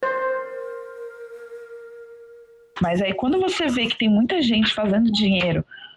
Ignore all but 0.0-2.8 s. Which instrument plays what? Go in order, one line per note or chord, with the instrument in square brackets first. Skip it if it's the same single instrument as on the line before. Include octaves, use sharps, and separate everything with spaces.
[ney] A#4 [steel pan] C5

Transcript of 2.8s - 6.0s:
Mas aí quando você vê que tem muita gente fazendo dinheiro